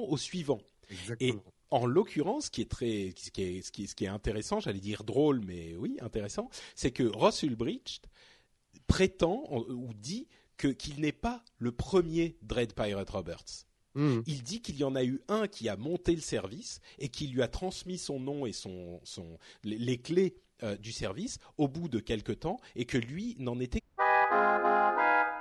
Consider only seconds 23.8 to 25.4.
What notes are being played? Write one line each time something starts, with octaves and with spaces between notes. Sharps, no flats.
G4 B4 D#5 G#5
G#3 C4 F4 G#4
G#3 C4 F4 G#4
D#4 B4 F5 G#5